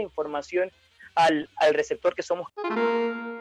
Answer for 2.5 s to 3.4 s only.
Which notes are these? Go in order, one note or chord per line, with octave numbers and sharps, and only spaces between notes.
G#4
F4
A3
A#3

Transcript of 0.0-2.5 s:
información al, receptor que somos